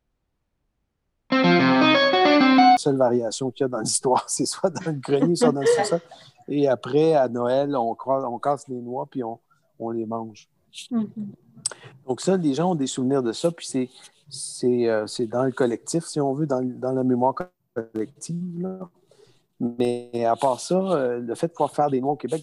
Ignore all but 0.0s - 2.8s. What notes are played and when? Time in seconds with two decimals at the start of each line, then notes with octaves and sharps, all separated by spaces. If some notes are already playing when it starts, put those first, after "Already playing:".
1.32 C4
1.44 F3
1.60 C3
1.81 D#4
1.95 C#5
2.13 F#4
2.25 D4
2.40 C4
2.58 F#5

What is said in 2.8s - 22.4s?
seule variation qu'il y a dans l'histoire. C'est soit dans le grenier, soit dans le sous-sol. Et après, à Noël, on, on casse les noix puis on, les mange. Mm-hmm. Donc ça, les gens ont des souvenirs de ça. Puis c'est euh, dans le collectif, si on veut, dans, la mémoire collective. Mais à part ça, euh, le fait de pouvoir faire des noix au Québec,